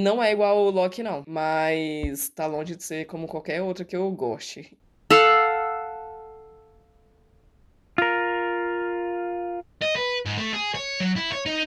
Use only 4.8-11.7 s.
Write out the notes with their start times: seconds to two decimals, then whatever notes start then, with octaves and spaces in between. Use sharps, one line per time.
5.10 A4 F5 F#5
7.98 F4 A#4
9.82 D#5
9.96 B4
10.25 G#2
10.37 A3
10.53 G#4
10.74 C#5
11.00 F#3
11.16 E4
11.32 C#5
11.46 D#4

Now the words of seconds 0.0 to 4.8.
Não é igual o Loki, não. Mas tá longe de ser como qualquer outra que eu goste.